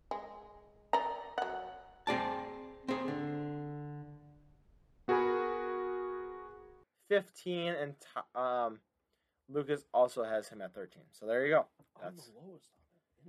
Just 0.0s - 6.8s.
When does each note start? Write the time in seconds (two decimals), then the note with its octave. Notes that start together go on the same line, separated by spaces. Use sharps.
0.11 G#3
0.93 D5 A#5
1.38 F#3 F#5
2.07 C4 G#4 D5 A5
2.88 C4 G#4
3.08 D3
5.08 B3 F#4 G#4 A#4 G#5 B5